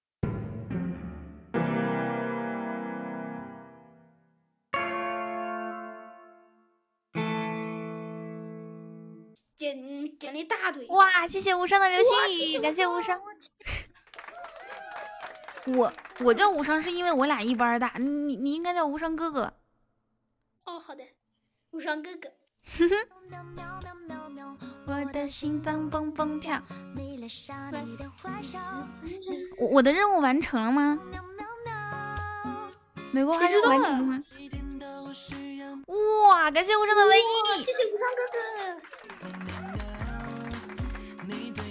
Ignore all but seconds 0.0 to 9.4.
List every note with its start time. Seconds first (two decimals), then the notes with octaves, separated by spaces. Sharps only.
0.23 F#2 A2
0.70 F3 G3 C4
0.93 D2
1.54 C3 E3 G3 A#3
4.74 A3 F4 C#5
7.15 E3 A3 A4